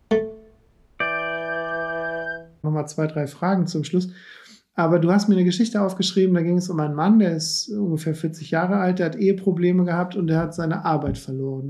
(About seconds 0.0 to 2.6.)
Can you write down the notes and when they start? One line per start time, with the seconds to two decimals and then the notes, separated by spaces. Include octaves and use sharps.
0.11 A3
1.00 E3 D5 G6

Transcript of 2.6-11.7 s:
noch mal zwei, drei Fragen zum Schluss. Aber du hast mir eine Geschichte aufgeschrieben, da ging es um einen Mann, der ist ungefähr 40 Jahre alt, der hat Eheprobleme gehabt und der hat seine Arbeit verloren.